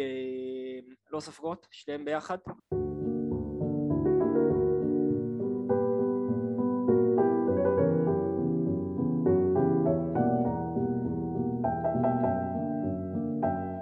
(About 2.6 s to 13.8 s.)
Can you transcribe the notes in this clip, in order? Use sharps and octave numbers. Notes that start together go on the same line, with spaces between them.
D2 F#4
D3 A#3
D2
D3 A#3
D2 E4
F#4
D3 A#3 E4 G4
F#4 A#4
D2 F#4 A#4
D3 A#3
A#2
G3 B3
A#2 G4 B4
G3 B3
A#2
G3 B3
A#2 F#4 A#4
G3 B3 E4 G4
F#2 B4
C#5
G4 B4
C#3 E3 B3 A#4 C#5
F#2 E4 G4
C#3 E3 B3
F#2
C#3 E3 B3
F#2 F#4
C#3 E3 B3 E4 G4
E2 C#5 E5
B2 G3 A#3 D5 F#5
E2 F#5 A#5
B2 G3 A#3
E2
B2 G3 A#3
E2 E5 G5
E5 G5
B2 G3 A#3
E5 G5
F#2 E5 G5
D3 A#3
F#2
D3 A#3
F#2 E5 G5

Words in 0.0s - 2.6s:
אה, לא סופגות, שתיהם ביחד,